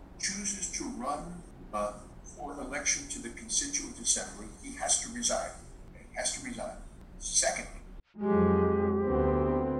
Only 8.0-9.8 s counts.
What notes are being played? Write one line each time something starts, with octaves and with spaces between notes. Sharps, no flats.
F2 F#3 G#3 G4
D2 B3 C4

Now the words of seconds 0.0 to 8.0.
chooses to run uh, for an election to the Constituent Assembly, he has to resign. He has to resign. Secondly,